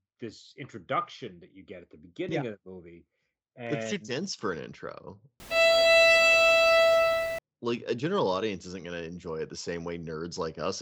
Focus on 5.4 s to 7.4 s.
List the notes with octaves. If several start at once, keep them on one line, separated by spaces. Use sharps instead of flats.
E5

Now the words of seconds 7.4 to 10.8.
Like a general audience isn't going to enjoy it the same way nerds like us